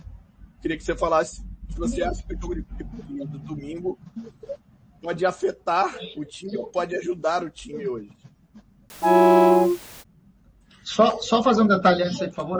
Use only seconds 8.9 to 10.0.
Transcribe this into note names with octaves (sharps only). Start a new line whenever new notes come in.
F#3 E4 F4 G#5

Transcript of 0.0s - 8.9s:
Queria que você falasse se você acha que o jogo do domingo pode afetar o time ou pode ajudar o time hoje.